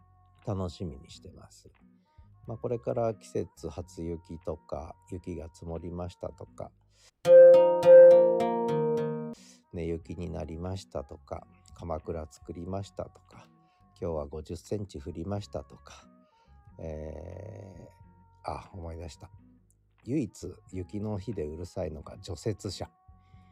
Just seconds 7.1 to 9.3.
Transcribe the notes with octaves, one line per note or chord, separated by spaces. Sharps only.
F3
D#4
F3
A#3
A#3
D#3
D#3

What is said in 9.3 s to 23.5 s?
寝雪になりましたとか鎌倉作りましたとか 今日は50センチ降りましたとか えー、あ思い出した唯一雪の日でうるさいのが除雪車。